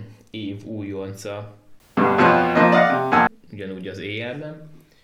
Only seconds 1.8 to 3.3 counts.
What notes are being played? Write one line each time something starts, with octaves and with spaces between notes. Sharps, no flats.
G2 B2 D3
F2 B2 F3 C4 C#5 F#6
F3 A#3 D#5
D5 D#5 F5 F#5
C3
F2 A#3 F#5 G#5 A5 E6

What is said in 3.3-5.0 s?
ugyanúgy az éjjelben.